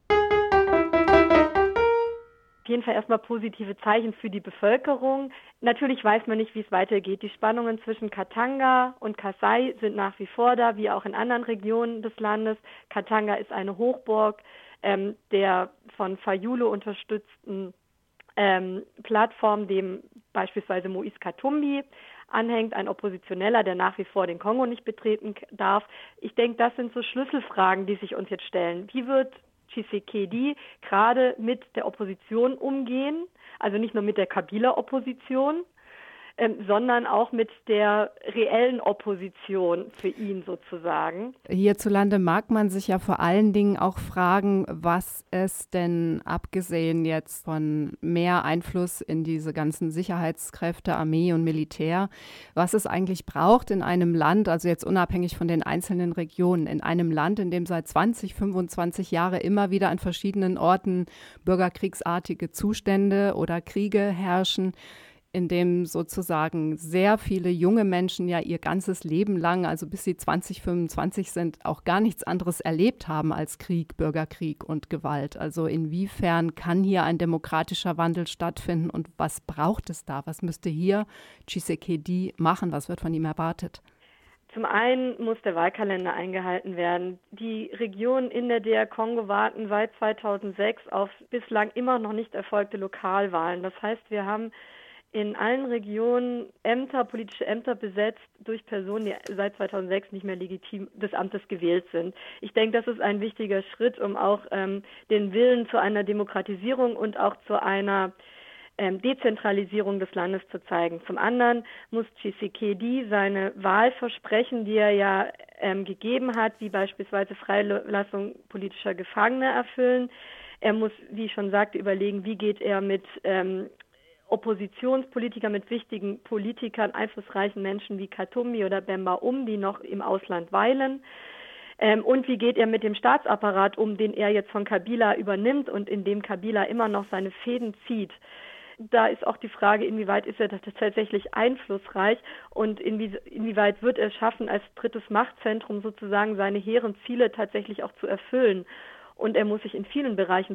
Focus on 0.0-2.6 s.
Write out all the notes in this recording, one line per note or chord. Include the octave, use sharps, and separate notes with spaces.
G#4
G#4
G4
G4
E4
E4
G4
E4
E4
D#4
G4
A#4